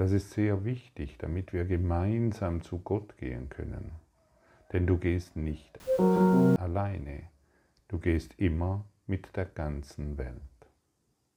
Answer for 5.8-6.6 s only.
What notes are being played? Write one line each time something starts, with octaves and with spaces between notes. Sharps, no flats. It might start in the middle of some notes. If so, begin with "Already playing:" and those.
C5
F#3 A#4
F#3
C3